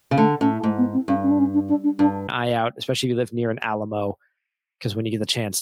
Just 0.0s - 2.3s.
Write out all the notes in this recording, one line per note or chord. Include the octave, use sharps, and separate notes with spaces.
C#3
D3 A3
A2 C#4
G#2 A3
B3
C4
G2 C#4
C#4
D4
C#4
D4
D4
D4
G2 D4